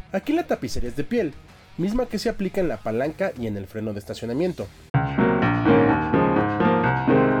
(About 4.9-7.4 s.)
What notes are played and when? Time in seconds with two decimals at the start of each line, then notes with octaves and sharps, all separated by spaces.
4.94 C#2
5.18 C3 F#3 A#3
5.42 A#1
5.65 G#2 D#3 A#3 C#4
5.89 D#2
6.13 C#3 F3 G#3
6.36 G#2
6.60 F3 A#3
6.84 C2
7.07 C3 D#3 G#3 C4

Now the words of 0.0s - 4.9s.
Aquí la tapicería es de piel, misma que se aplica en la palanca y en el freno de estacionamiento,